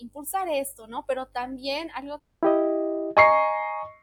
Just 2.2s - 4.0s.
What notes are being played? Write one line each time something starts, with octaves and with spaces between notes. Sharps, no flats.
E4 G4 D#5
D#5 G#5 A#5 C#6 C7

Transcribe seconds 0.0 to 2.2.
impulsar esto, ¿no? Pero también algo